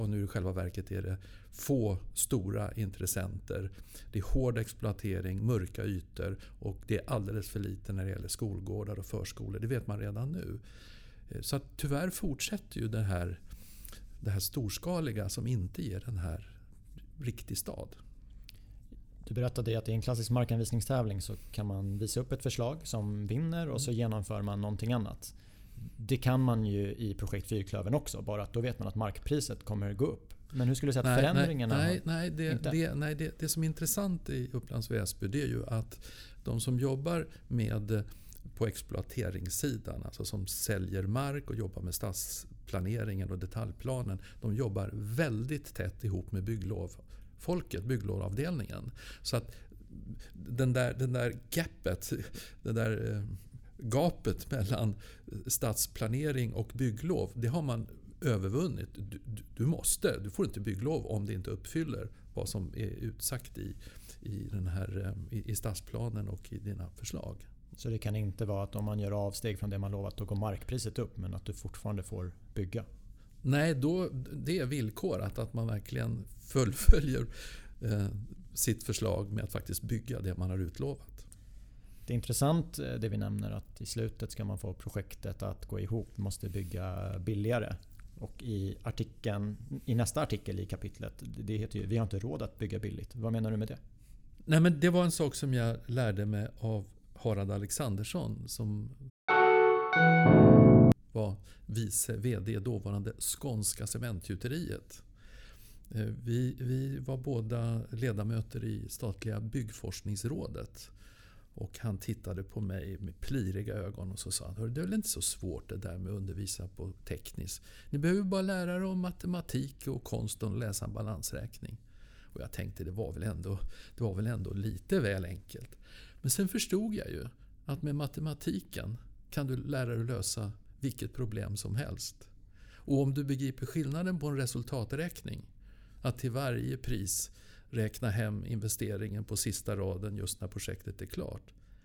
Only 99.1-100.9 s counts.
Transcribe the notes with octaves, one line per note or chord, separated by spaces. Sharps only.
F#4 A4 F#5
E3 F#5
A1 D2 G#2 B2 A3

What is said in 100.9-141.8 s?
var vice VD i dåvarande Skånska Cementgjuteriet. Eh, vi, vi var båda ledamöter i statliga byggforskningsrådet. Och han tittade på mig med pliriga ögon och så sa han det är väl inte så svårt det där med att undervisa på tekniskt. Ni behöver bara lära er om matematik och konsten att läsa en balansräkning. Och jag tänkte det var väl ändå, det var väl ändå lite väl enkelt. Men sen förstod jag ju att med matematiken kan du lära dig att lösa vilket problem som helst. Och om du begriper skillnaden på en resultaträkning att till varje pris räkna hem investeringen på sista raden just när projektet är klart.